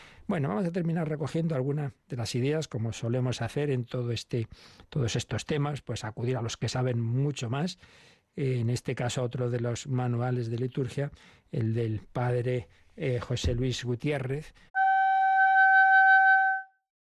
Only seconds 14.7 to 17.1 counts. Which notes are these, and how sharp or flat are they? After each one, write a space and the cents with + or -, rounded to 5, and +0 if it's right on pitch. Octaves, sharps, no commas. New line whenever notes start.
G5 -35